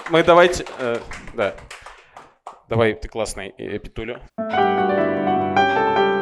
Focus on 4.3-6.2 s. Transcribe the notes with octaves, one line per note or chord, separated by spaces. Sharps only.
A3
F#5
G2 G4 G5
G2 F#4 F#5
D5
G1 E4 E5
G1
F#4 F#5
G2
C#4 G4 G5
C#2 A4 A5
A5
G3 G4 G5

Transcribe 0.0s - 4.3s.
Мы давайте, э, да. Давай, ты классный, э, Петуля.